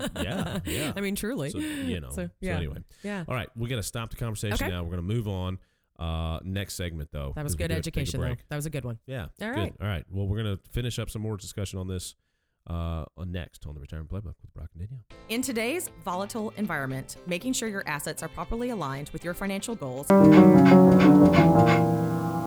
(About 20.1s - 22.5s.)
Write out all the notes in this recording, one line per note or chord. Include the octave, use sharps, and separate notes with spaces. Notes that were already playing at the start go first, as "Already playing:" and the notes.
Already playing: G3
D#3
F#3
C#3
F#3
G1
D3
F1
E3
A#2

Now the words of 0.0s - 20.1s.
Yeah, yeah. I mean, truly. So you know. So, So, anyway, Yeah. all right, we got to stop the conversation Okay. now. We're going to move on. Uh, next segment though. That was good do have to take a education, though. That was a good one. Yeah. All good. right. All right. Well, we're going to finish up some more discussion on this uh, on next on the Retirement Playbook with Brock and Danielle. In today's volatile environment, making sure your assets are properly aligned with your financial goals